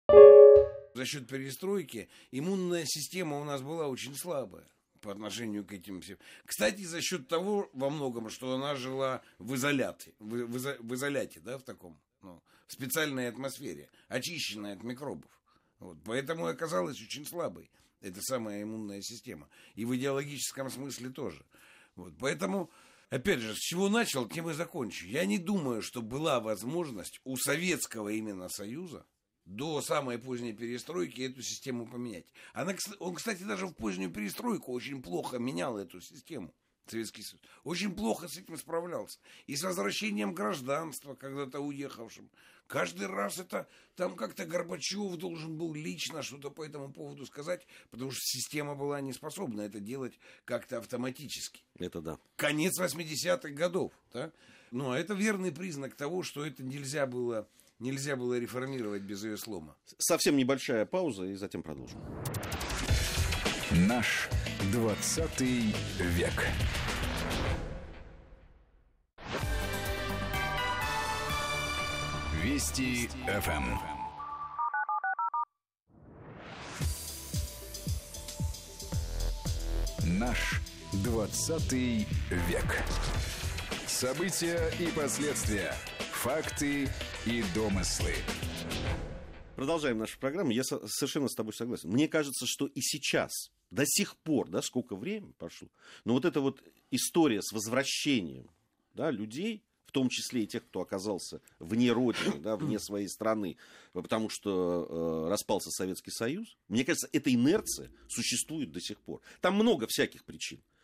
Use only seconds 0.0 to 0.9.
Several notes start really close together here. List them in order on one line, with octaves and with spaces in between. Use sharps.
D5 G#4 C#5